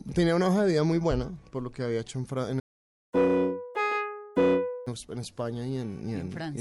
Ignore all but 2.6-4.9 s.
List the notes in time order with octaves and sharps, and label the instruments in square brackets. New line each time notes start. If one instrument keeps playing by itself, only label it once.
[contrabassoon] F#2 [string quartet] B4
[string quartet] G#4
[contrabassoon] F#2 [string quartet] B4